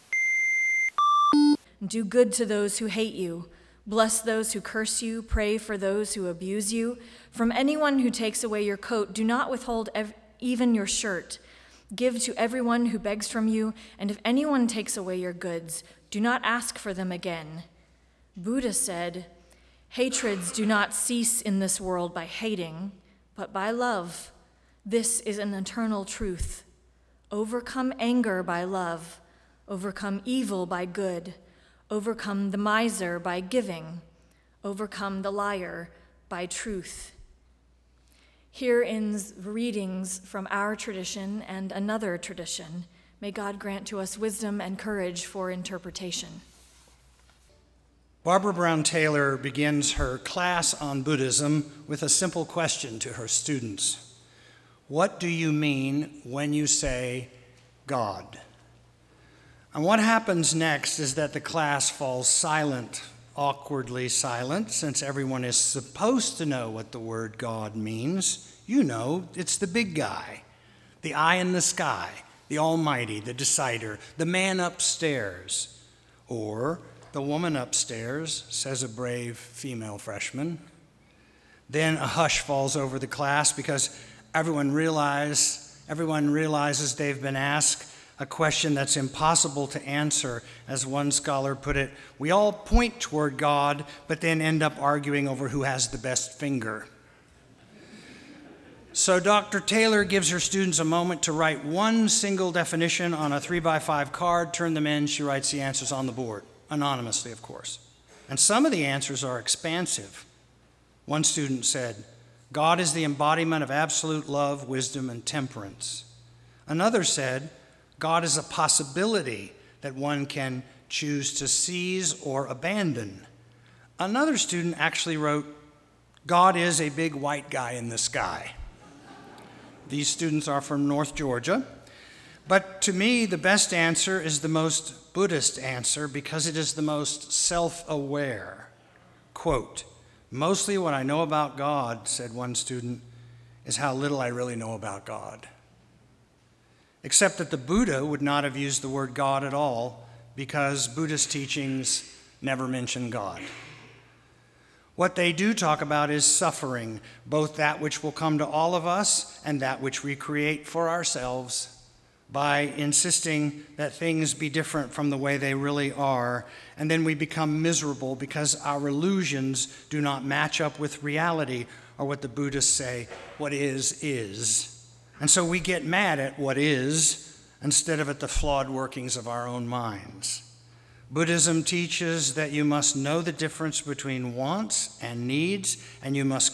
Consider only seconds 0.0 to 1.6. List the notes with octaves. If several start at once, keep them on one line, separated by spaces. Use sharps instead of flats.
C7
D6
D4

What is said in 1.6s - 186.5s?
and do good to those who hate you. Bless those who curse you, pray for those who abuse you. From anyone who takes away your coat, do not withhold ev- even your shirt. Give to everyone who begs from you, and if anyone takes away your goods, do not ask for them again. Buddha said, Hatreds do not cease in this world by hating, but by love. This is an eternal truth. Overcome anger by love, overcome evil by good, overcome the miser by giving, overcome the liar by truth. Here ends readings from our tradition and another tradition. May God grant to us wisdom and courage for interpretation. Barbara Brown Taylor begins her class on Buddhism with a simple question to her students What do you mean when you say God? And what happens next is that the class falls silent, awkwardly silent, since everyone is supposed to know what the word God means. You know, it's the big guy, the eye in the sky, the Almighty, the decider, the man upstairs, or the woman upstairs, says a brave female freshman. Then a hush falls over the class because everyone realize, everyone realizes they've been asked a question that's impossible to answer. As one scholar put it, we all point toward God, but then end up arguing over who has the best finger. So, Dr. Taylor gives her students a moment to write one single definition on a three by five card, turn them in. She writes the answers on the board anonymously, of course. And some of the answers are expansive. One student said, God is the embodiment of absolute love, wisdom, and temperance. Another said, God is a possibility that one can choose to seize or abandon. Another student actually wrote, God is a big white guy in the sky. These students are from North Georgia. But to me, the best answer is the most Buddhist answer because it is the most self aware. Quote, Mostly what I know about God, said one student, is how little I really know about God. Except that the Buddha would not have used the word God at all because Buddhist teachings never mention God. What they do talk about is suffering, both that which will come to all of us and that which we create for ourselves by insisting that things be different from the way they really are, and then we become miserable because our illusions do not match up with reality, or what the Buddhists say, what is, is. And so we get mad at what is instead of at the flawed workings of our own minds. Buddhism teaches that you must know the difference between wants and needs, and you must